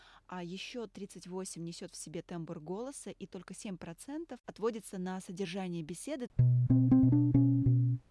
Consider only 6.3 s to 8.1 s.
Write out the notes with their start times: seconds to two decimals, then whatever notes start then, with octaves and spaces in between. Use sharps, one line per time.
6.39 B2
6.70 B2 C4
6.91 C4
7.03 B2
7.12 D4
7.34 B2 C#4
7.66 B2